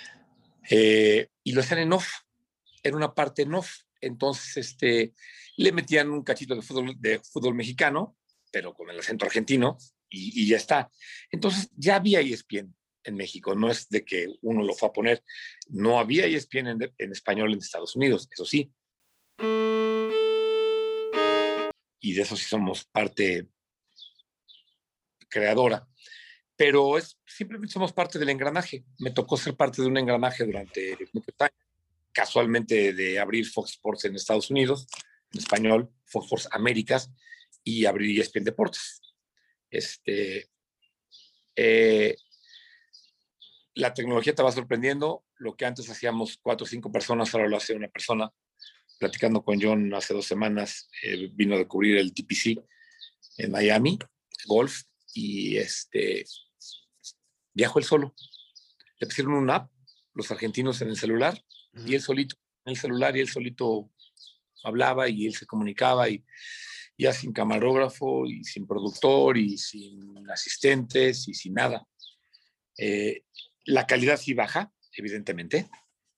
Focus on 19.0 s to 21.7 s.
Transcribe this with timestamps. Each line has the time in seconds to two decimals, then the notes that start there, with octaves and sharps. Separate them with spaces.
19.39 A3
20.12 A4
21.13 D#4 G#4